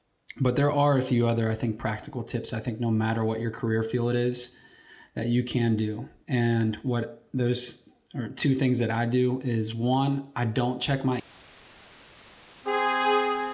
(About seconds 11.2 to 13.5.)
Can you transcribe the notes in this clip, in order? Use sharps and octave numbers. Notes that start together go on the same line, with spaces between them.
C4 G#4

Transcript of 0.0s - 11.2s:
But there are a few other, I think, practical tips. I think no matter what your career field is, that you can do. And what those are two things that I do is one, I don't check my